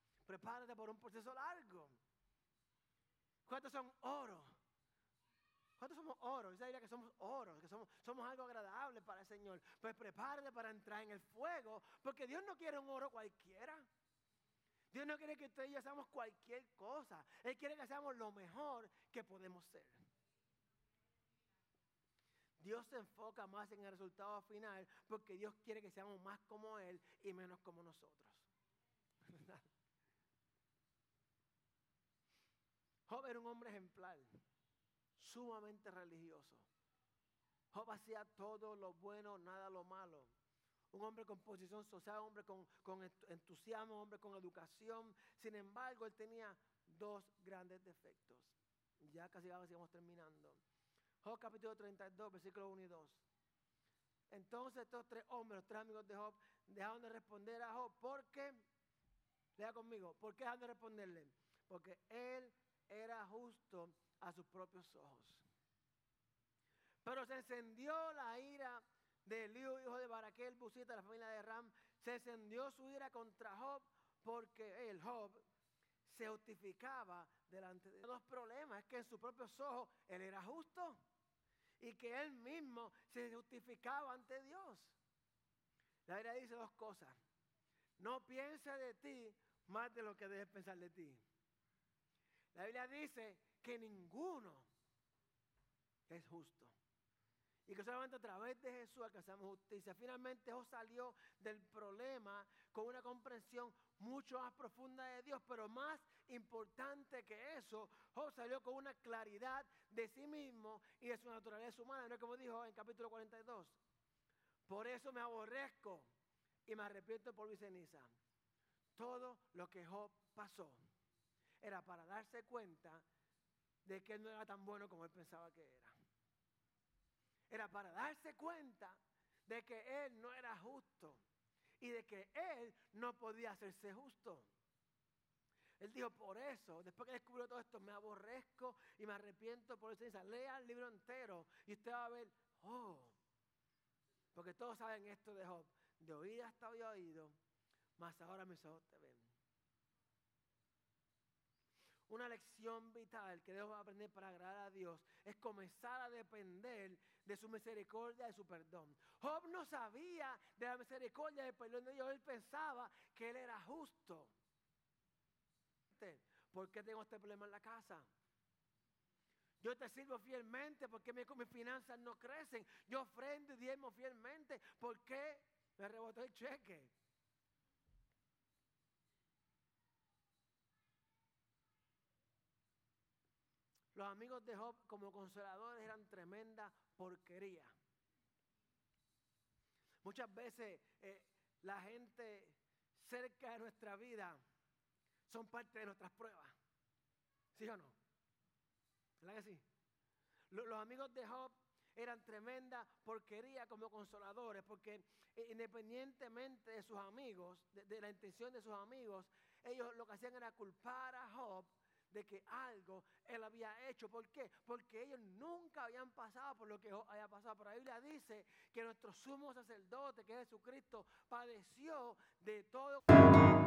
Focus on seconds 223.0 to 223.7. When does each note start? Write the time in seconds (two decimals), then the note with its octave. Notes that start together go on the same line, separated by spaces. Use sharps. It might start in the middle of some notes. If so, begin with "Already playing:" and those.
223.09 G#1 F#2 C#3 G#3 E4
223.34 D#4